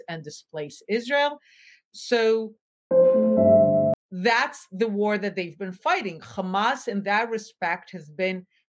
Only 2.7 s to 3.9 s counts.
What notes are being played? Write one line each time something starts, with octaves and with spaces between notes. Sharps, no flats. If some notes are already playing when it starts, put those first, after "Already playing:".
F3 C5
A3
G2 E5
D3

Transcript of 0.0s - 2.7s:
and displace Israel. So